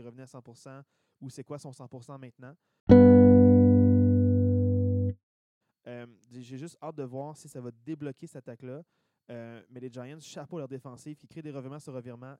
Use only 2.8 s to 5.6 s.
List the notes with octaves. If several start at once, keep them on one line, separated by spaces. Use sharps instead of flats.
G2 B3